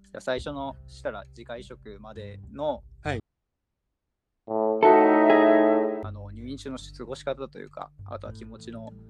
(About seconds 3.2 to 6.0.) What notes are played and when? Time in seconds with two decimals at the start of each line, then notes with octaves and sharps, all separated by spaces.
4.48 A2
4.83 A2 D#4 F#4 A4 E5
5.30 G#4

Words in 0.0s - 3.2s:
最初のしたら自家移植までの,、はい。